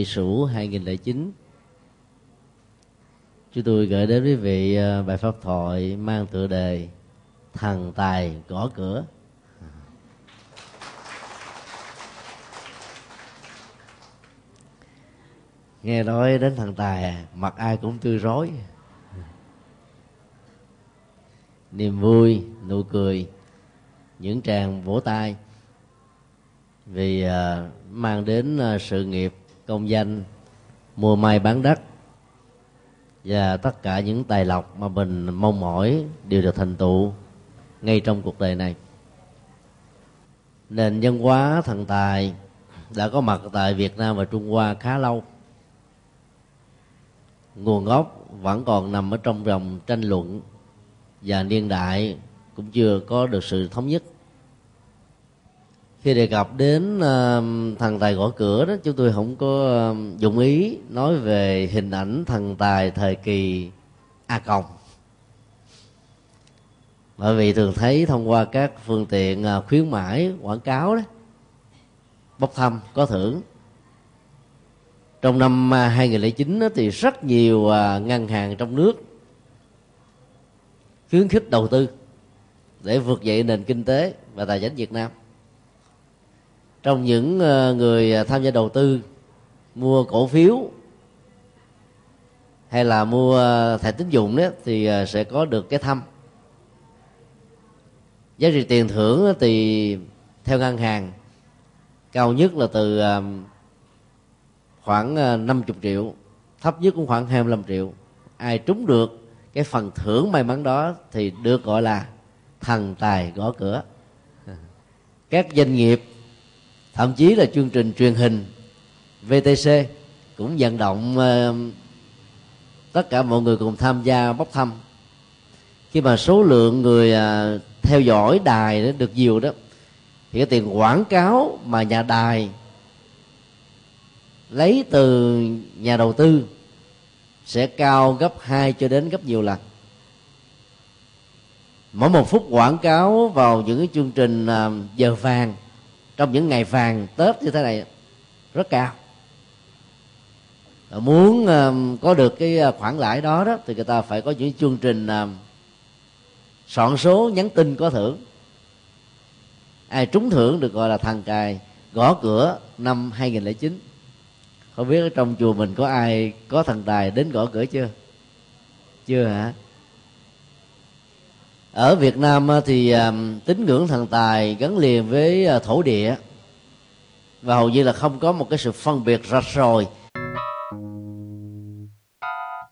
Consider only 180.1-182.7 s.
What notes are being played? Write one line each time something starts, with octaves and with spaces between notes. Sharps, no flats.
G#1 B2 C#5 E6 A6 C7
D5 D#5 B5 C#6 D#6 E6
G#2
F5 F#5 A5 B5 D#6 F6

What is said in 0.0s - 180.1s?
Sửu 2009, chúng tôi gửi đến quý vị à, bài pháp thoại mang tựa đề thần tài gõ cửa. Nghe nói đến thằng tài, mặt ai cũng tươi rối niềm vui, nụ cười, những tràng vỗ tay. Vì à, mang đến à, sự nghiệp, công danh mua may bán đất và tất cả những tài lộc mà mình mong mỏi đều được thành tựu ngay trong cuộc đời này. Nền văn hóa thần tài đã có mặt tại Việt Nam và Trung Hoa khá lâu nguồn gốc vẫn còn nằm ở trong vòng tranh luận và niên đại cũng chưa có được sự thống nhất. Khi đề cập đến uh, thần tài gõ cửa đó chúng tôi không có uh, dụng ý nói về hình ảnh thần tài thời kỳ a còng. Bởi vì thường thấy thông qua các phương tiện uh, khuyến mãi quảng cáo đó bốc thăm có thưởng trong năm à, 2009 thì rất nhiều à, ngân hàng trong nước khuyến khích đầu tư để vượt dậy nền kinh tế và tài chính Việt Nam. Trong những à, người tham gia đầu tư mua cổ phiếu hay là mua thẻ tín dụng đó, thì sẽ có được cái thăm. Giá trị tiền thưởng thì theo ngân hàng cao nhất là từ khoảng ờ, 50 triệu thấp nhất cũng khoảng 25 triệu. Ai trúng được cái phần thưởng may mắn đó thì được gọi là thần tài gõ cửa. Các doanh nghiệp thậm chí là chương trình truyền hình VTC cũng vận động uh, tất cả mọi người cùng tham gia bốc thăm. Khi mà số lượng người uh, theo dõi đài đó được nhiều đó thì cái tiền quảng cáo mà nhà đài lấy từ nhà đầu tư sẽ cao gấp 2 cho đến gấp nhiều lần. Mỗi một phút quảng cáo vào những cái chương trình à, giờ vàng, trong những ngày vàng, tết như thế này, rất cao. Muốn à, có được cái à, khoản lãi đó đó, thì người ta phải có những chương trình soạn số nhắn tin có thưởng. Ai trúng thưởng được gọi là thằng cài gõ cửa năm 2009 không biết ở trong chùa mình có ai, có thần tài đến gõ cửa chưa? Chưa hả? Ở Việt Nam thì à, tín ngưỡng thần tài gắn liền với à, thổ địa. Và hầu như là không có một cái sự phân biệt rạch ròi